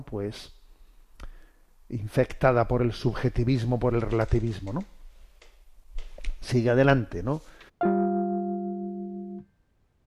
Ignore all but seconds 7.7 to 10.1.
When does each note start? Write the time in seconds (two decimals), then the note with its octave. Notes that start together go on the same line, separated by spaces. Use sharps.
7.81 G3 F4 F5